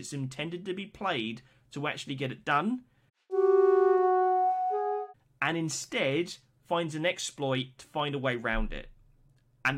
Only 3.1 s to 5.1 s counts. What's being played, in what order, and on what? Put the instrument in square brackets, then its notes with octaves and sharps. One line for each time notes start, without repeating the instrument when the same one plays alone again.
[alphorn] F#4 [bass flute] G4
[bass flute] F#5
[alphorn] G#4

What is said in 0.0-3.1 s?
it's intended to be played to actually get it done,